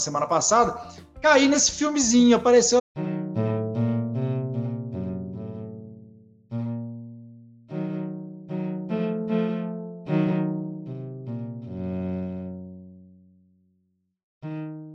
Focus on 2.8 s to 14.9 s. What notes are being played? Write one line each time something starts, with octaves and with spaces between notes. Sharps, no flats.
D#3 F#3
A2
A#2
C3
A#2
F#2
A2
A#2
D#3 F#3
D#3 F#3
F3 A3
F3 A3
D#3 F#3
C3
A#2
F#2
D#3